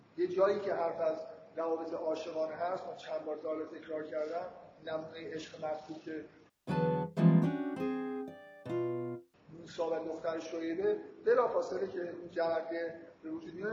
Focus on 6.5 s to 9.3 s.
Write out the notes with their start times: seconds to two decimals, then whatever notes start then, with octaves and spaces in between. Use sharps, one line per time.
6.67 E2 D3 F#3 B3 B4 A5
7.17 E3 F3 G3 G#3 A#3 C4
7.42 C#4 D4 F#4 G4
7.76 C4 G#4
8.28 D5
8.65 B2 F4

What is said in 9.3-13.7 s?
موسی و دختر شعیبه بلا فاصله که این جرقه به وجود میاد.